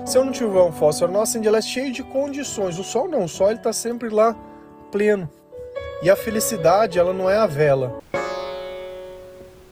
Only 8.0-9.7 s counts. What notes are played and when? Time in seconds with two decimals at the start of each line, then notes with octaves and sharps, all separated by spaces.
8.14 F#3 F4 G#4 C#5 D5